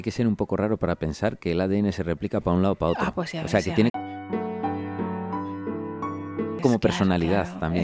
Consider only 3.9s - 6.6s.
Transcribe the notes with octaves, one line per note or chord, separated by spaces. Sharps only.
G2 F#5
F#3 A3
G2 G5
F#3 A3
G2 B5
E3 A3
G2 C#6
E3 A3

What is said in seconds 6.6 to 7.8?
como personalidad también.